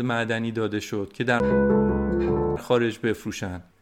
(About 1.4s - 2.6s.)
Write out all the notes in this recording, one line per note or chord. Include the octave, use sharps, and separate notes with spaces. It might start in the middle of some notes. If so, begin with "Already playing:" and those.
Already playing: C#2 B4
C#2 B4
C#2 A4
C#2
F3
D3
A4